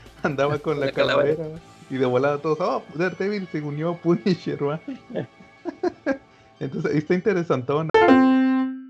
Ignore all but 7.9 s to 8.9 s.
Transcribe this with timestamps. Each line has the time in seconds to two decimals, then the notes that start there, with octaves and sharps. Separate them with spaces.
7.94 A4
8.01 F4
8.08 C4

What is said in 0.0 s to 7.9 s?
andaba con la, calavera. Y de volada todos, oh, Daredevil se unió a Punisher, ¿va? Entonces está interesantón.